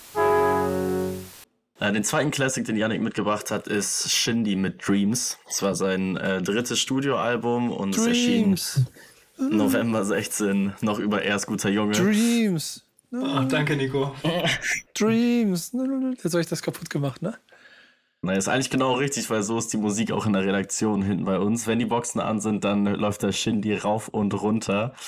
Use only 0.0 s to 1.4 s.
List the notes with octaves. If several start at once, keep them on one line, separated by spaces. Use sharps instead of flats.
F#2 C#3 F#3 E4 G#4